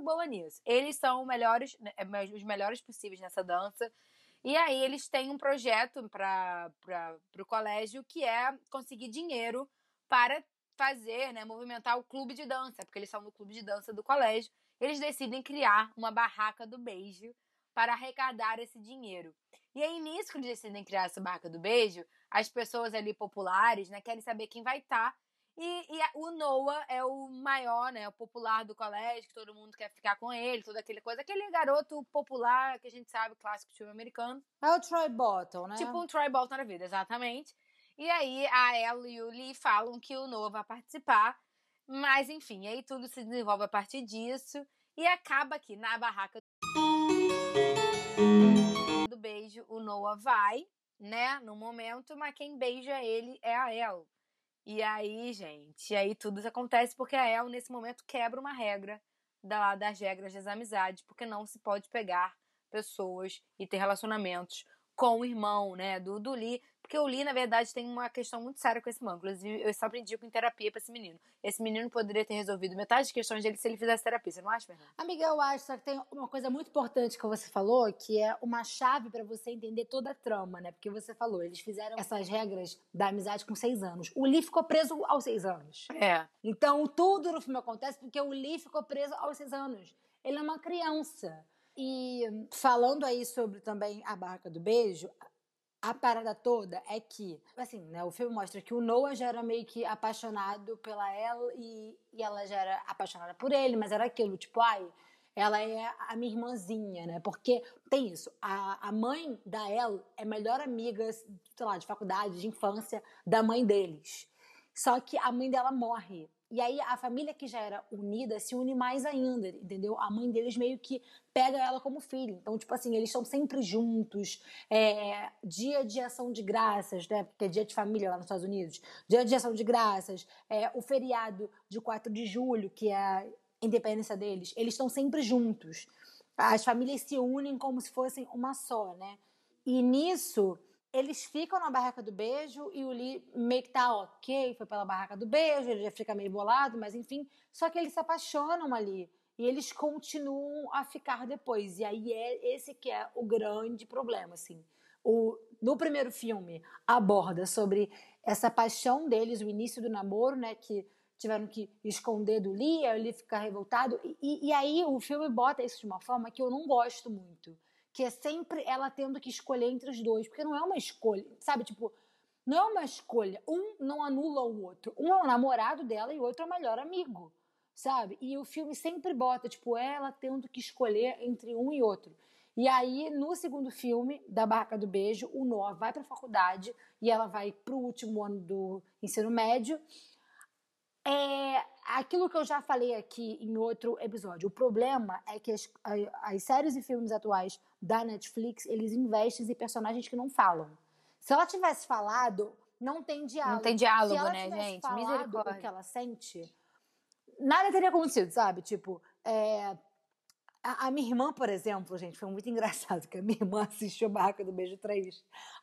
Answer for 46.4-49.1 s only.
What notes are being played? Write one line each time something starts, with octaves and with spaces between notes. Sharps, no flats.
D#6
D#4
F#4
C#5
C#3
A4
F#5
G#2
E2
G5
C#6
D#3